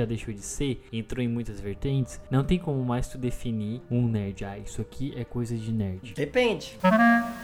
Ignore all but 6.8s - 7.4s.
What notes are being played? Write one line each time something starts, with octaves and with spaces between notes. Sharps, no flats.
F#3
A3
A#3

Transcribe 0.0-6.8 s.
deixou de ser, entrou em muitas vertentes, não tem como mais tu definir um nerd. Ah, isso aqui é coisa de nerd. Depende.